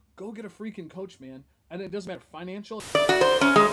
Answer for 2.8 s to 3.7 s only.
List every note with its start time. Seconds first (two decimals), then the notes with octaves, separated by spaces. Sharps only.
2.95 D5
3.09 F#4
3.21 C5
3.41 C#4
3.56 G#3